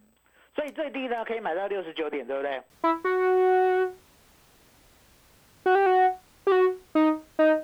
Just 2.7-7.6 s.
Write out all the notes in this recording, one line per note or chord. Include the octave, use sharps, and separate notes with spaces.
E4
F#4
F#4
G4
F#4
G4
F#4
D#4
D#4